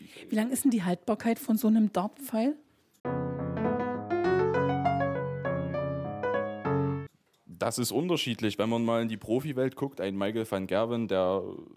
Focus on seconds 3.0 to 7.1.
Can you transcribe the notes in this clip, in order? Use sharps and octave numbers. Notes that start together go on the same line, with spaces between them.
F2 C#3 B3
F2 C#3
A3
G#2 B3
B3
G#2
F4
F#2 C#3 F#4
A4
F#2 C#3 B4
F#5
F#2 C#3 F5
C#5
F#2 C#3 B4
F2 C#3 C#5
F2 C#3 D5
G#2
B4
G#2 C#5
F#2 C#3 A4